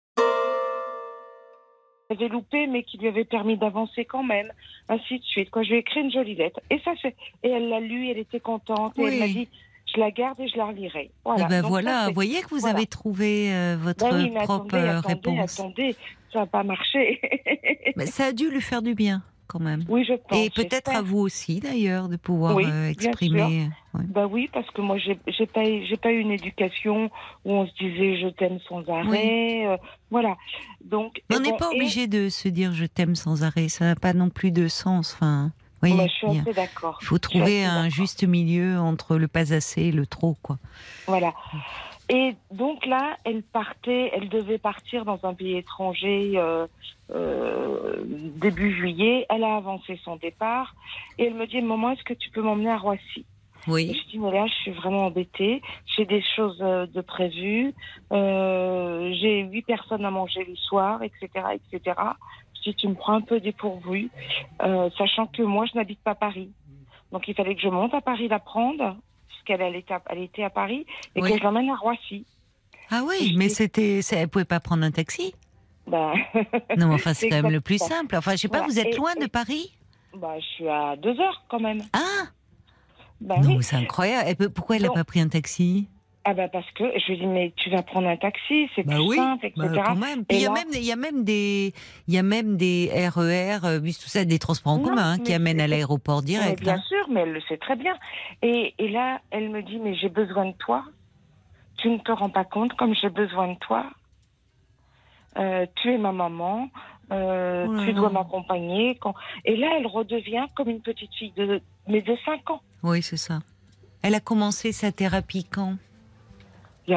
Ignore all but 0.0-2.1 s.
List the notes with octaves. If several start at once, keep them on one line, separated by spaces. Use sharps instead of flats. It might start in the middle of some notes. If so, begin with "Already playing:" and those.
A#4 C5 D5 E5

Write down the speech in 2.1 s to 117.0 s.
avait loupé mais qui lui avait permis d'avancer quand même, ainsi de suite. Quoi, je lui ai écrit une jolie lettre et ça c'est et elle l'a lu, elle était contente et Oui. elle m'a dit je la garde et je la relirai. Voilà. Eh ben Donc voilà, vous voyez que vous voilà. avez trouvé euh, votre Ben oui, propre attendez, euh, attendez, réponse. attendez, ça n'a pas marché. Mais ça a dû lui faire du bien, quand même. oui, je pense. Et peut-être à vous aussi, d'ailleurs, de pouvoir Oui, euh, exprimer. ouais. Bah oui, parce que moi j'ai j'ai pas eu- j'ai pas eu une éducation où on se disait je t'aime sans arrêt, euh, voilà. Donc on n'est bon, pas et- obligé de se dire je t'aime sans arrêt. Ça n'a pas non plus de sens. Enfin, voyez, Moi, je suis assez d'accord. il faut trouver un d'accord. juste milieu entre le pas assez et le trop, quoi. Voilà. Et donc là, elle partait, elle devait partir dans un pays étranger euh, euh, début juillet. Elle a avancé son départ et elle me dit maman, est-ce que tu peux m'emmener à Roissy Et Oui. je dis, mais là, je suis vraiment embêtée. J'ai des choses euh, de prévues. Euh, j'ai huit personnes à manger le soir, etc., etc. Je dis, tu me prends un peu dépourvu, sachant que moi, je n'habite pas Paris. Donc, il fallait que je monte à Paris la prendre, puisqu'elle elle était, à- elle était à Paris, et Oui. que je l'emmène à Roissy. Ah oui, mais c'était, elle pouvait pas prendre un taxi. Ben, Non, mais enfin, c'est quand même le plus simple. Enfin, je sais pas, vous êtes Et- loin de Paris ben, je suis à deux heures quand même. Ah Ben non, oui. c'est incroyable. Et pourquoi elle n'a pas pris un taxi Ah bah parce que je lui dis mais tu vas prendre un taxi, c'est Bah plus oui, simple, etc. bah, quand même. Et il y a là- même, il y a même des, il y a même des RER, euh, bus, tout ça, des transports en Non, commun hein, qui amènent à l'aéroport direct. bien hein. sûr, mais elle le sait très bien. Et, et là, elle me dit, mais j'ai besoin de toi. Tu ne te rends pas compte comme j'ai besoin de toi. Euh, tu es ma maman. Euh, Oh tu dois m'accompagner. Quand... Et là, elle redevient comme une petite fille de, mais de 5 ans. Oui, c'est ça. Elle a commencé sa thérapie quand? Il